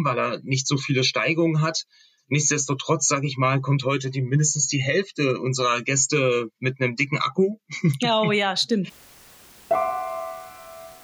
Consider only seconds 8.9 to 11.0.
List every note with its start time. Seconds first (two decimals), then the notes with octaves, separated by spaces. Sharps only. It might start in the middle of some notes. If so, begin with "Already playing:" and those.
9.71 E5 F#5 C6 D6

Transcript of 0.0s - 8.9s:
weil er nicht so viele Steigungen hat. Nichtsdestotrotz, sage ich mal, kommt heute die mindestens die Hälfte unserer Gäste mit einem dicken Akku. Ja, oh ja, stimmt,